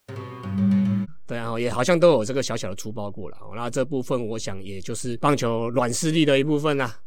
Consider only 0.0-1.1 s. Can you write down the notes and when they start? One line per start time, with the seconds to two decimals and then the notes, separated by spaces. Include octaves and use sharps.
0.08 C3
0.16 B2
0.43 G2
0.58 A2
0.71 B2
0.85 A2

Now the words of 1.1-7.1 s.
对啊，也好像都有这个小小的粗包过了。那这部分我想也就是棒球软实力的一部分啦。